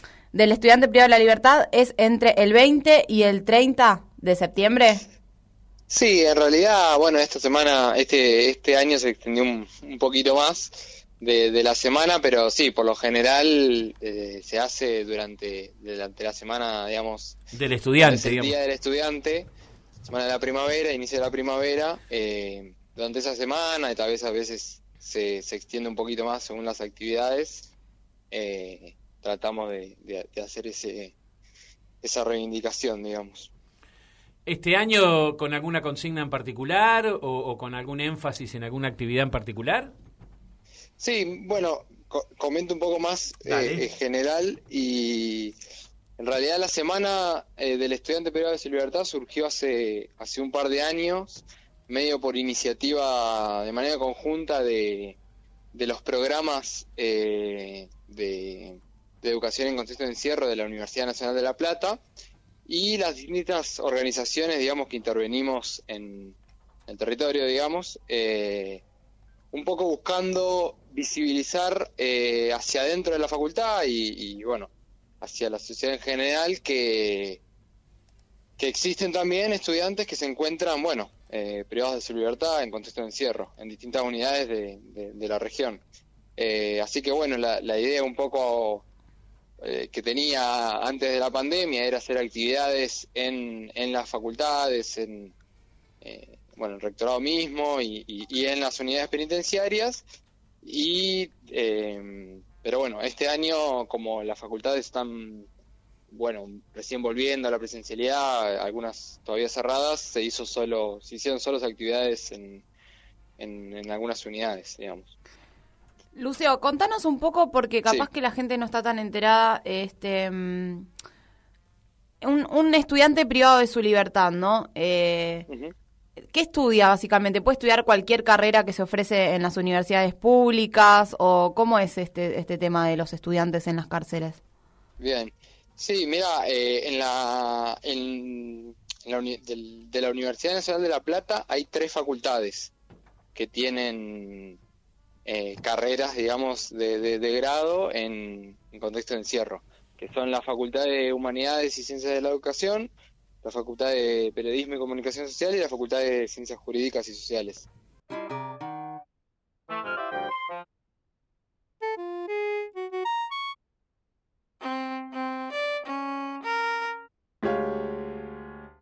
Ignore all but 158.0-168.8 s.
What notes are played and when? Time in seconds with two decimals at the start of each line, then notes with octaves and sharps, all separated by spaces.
158.10 G3 E4 F4 D#5
158.29 C3 G#4 D5 A#5
158.61 D#3 F#5
159.69 E3 A3
159.84 F2 G#2 C3 G#3 F6
159.97 E4 F4 G4 C5 D5 E5
160.11 D2 F3 G3 G5
160.29 C6
160.49 F3
161.82 A4
161.97 F4
162.28 G#4
162.76 F#4
162.92 F#4
163.05 A#5
163.31 C#6
164.62 C4
165.13 C4
165.53 D5
165.86 C#4
166.43 A#4
167.43 D2 G#3 G4 C#5 F5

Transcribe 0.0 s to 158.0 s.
del estudiante privado de la libertad es entre el 20 y el 30 de septiembre. Sí, en realidad, bueno, esta semana, este, este año se extendió un, poquito más de, la semana, pero sí, por lo general eh, se hace durante, durante la semana, digamos... Del estudiante, el día del estudiante, semana de la primavera, inicio de la primavera, eh, durante esa semana, y tal vez a veces se, se extiende un poquito más según las actividades, eh, tratamos de, hacer ese, esa reivindicación, digamos. ¿Este año con alguna consigna en particular o, con algún énfasis en alguna actividad en particular? Sí, bueno, comento un poco más eh, general y en realidad la semana eh, del estudiante privado de libertad surgió hace, hace un par de años medio por iniciativa de manera conjunta de, de los programas eh, de, educación en contexto de encierro de la Universidad Nacional de La Plata y las distintas organizaciones, digamos, que intervenimos en el territorio, digamos, eh, un poco buscando visibilizar eh, hacia adentro de la facultad y, y, bueno, hacia la sociedad en general que, que existen también estudiantes que se encuentran, bueno, eh, privados de su libertad en contexto de encierro, en distintas unidades de, la región. Eh, así que bueno, la, idea un poco eh, que tenía antes de la pandemia era hacer actividades en, en las facultades, en bueno, el rectorado mismo y, y, en las unidades penitenciarias. Y, pero bueno, este año como las facultades están bueno, recién volviendo a la presencialidad, algunas todavía cerradas, se hizo solo, se hicieron solo actividades en, en, algunas unidades, digamos. Lucio, contanos un poco, porque capaz que la gente no está tan enterada, este, mm, un, un, estudiante privado de su libertad, ¿no? Eh, ¿Qué estudia básicamente? ¿Puede estudiar cualquier carrera que se ofrece en las universidades públicas? ¿O cómo es este, este tema de los estudiantes en las cárceles? Bien, Sí, mira, eh, en la, en, la de la Universidad Nacional de La Plata hay tres facultades que tienen eh, carreras, digamos, de, grado en, contexto de encierro, que son la Facultad de Humanidades y Ciencias de la Educación, la Facultad de Periodismo y Comunicación Social y la Facultad de Ciencias Jurídicas y Sociales.